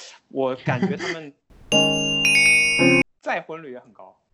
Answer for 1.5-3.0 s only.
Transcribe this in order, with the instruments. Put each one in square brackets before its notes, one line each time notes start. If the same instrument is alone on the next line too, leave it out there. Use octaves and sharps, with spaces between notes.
[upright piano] D#3 G#3 C#4 [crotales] F7
[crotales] D#7
C#7
D#7
[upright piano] C#3 F3 C4